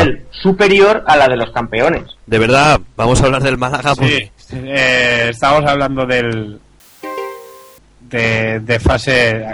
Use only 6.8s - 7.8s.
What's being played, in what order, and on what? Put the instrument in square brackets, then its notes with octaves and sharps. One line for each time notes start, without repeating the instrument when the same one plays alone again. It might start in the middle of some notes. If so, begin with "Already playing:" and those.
[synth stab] D#4 G4 [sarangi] C5
[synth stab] G4 A#4